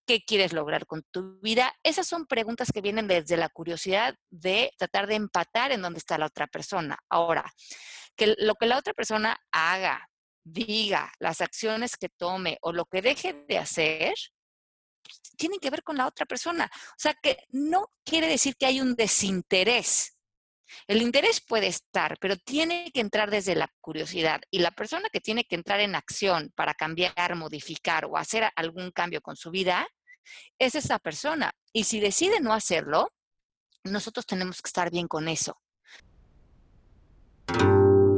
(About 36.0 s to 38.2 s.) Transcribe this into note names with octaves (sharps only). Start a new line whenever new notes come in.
F2
A#2
G2